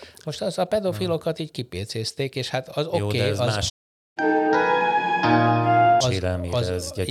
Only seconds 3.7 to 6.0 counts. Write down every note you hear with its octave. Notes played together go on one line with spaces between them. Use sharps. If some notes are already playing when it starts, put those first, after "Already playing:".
D#4 A4 G5
A#4 B4 G#5
A#2 D#4 F4
F5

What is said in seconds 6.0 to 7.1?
az, sérelmére, az, ez egy